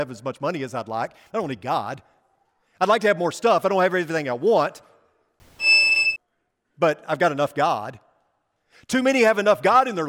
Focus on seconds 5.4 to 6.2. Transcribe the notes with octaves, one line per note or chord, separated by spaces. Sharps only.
E7